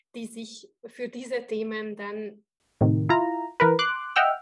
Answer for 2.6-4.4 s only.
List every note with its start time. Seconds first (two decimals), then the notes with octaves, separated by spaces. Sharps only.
2.81 A2 C3 D#3
3.09 E4 F4 A#5
3.60 E3 A#4 B4
3.79 C6 D6 F#6
4.16 D#5 E5 F#5 G5 E6 F6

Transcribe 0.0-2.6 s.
die sich für diese Themen dann